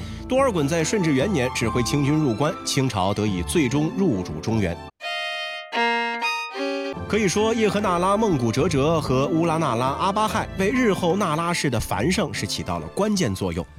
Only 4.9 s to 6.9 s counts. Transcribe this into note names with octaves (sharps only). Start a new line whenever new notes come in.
D#5 F5
A#3
A#5 D#6
C#4 G4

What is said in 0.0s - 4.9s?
多尔衮在顺治元年指挥清军入关，清朝得以最终入主中原。